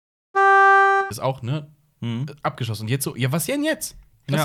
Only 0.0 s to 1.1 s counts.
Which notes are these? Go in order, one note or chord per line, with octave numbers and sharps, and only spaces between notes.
G4